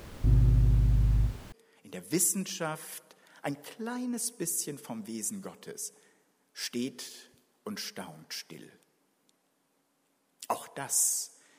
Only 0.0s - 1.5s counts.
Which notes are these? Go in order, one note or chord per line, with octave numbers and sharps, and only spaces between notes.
G#1 B2